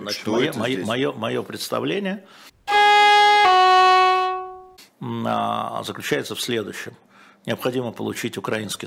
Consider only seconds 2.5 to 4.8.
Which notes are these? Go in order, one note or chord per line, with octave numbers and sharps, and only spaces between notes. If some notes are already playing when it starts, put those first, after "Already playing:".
G#4
F#4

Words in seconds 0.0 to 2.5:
Значит, что мое, это мое, здесь? мое, мое представление